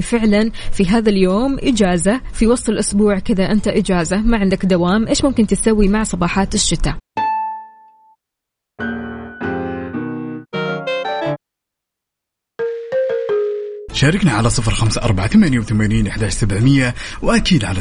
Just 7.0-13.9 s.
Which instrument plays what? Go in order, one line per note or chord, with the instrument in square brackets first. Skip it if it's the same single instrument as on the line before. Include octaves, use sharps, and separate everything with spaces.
[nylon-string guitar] A5
[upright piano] D#1 A#1 F#6 G6
F2 G#2 C4 G4 F#6
B2 D#3
[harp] D#3 F#3 [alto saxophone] A#4
[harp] C#4 F5
[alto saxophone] C5
[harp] A4 D5 [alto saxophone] G5
[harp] D3 G#5 [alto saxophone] E4
[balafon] A#4
C5
A#4
G#4